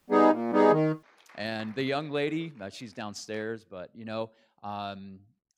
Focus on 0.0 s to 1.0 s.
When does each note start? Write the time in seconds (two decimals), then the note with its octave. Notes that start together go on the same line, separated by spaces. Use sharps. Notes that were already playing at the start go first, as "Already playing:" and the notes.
0.10 G3 B3 D#4 G#4
0.31 A#2
0.52 G3 B3 D#4 G#4
0.71 D#3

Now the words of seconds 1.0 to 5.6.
And the young lady, uh, she's downstairs, but you know, um,